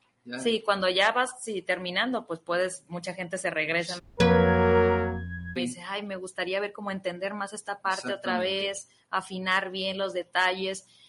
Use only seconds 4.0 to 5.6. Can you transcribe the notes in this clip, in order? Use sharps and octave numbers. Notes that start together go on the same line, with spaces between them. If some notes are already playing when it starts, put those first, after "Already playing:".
F2 F#3 A#3 A#4 B4 G#6